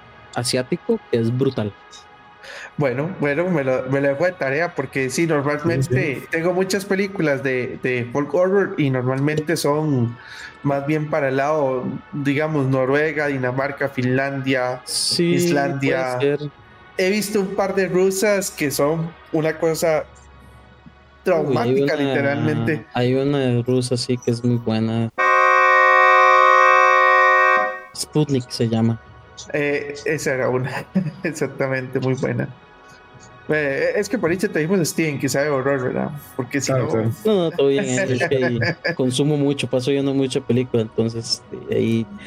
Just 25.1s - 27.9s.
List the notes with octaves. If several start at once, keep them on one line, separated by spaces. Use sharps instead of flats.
F#4 C5 D#5 F#5 D6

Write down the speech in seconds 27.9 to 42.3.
Sputnik se llama. Eh, esa era una, exactamente, muy buena. Eh, es que por ahí te dijimos Steven, que sabe horror, ¿verdad? Porque si Claro, no. claro. No, no, todo bien. Es que ahí consumo mucho, paso viendo mucha película, entonces este, ahí,